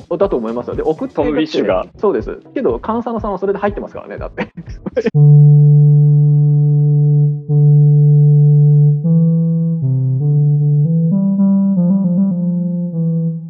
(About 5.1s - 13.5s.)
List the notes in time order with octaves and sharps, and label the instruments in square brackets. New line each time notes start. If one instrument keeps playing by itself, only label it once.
[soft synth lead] D3
D3
E3
C3
D3
D3
E3
G3
G3
F3
G3
F3
G3
F3
E3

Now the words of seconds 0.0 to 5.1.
だと思いますよ。で、送ってトムミッシュが。そうです。けど、カンサノさんはそれで入ってますからね、だって。